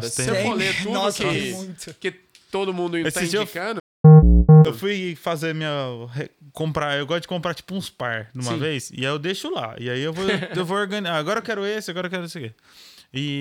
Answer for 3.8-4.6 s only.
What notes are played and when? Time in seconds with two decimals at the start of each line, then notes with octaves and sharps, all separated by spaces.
4.04 D#3
4.22 A#1
4.49 D#3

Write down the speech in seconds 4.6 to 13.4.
Eu, eu, fui fazer minha... Comprar... Eu gosto de comprar, tipo, uns par de uma Sim. vez. E aí eu deixo lá. E aí eu vou, eu vou organizar. Agora eu quero esse, agora eu quero esse aqui. E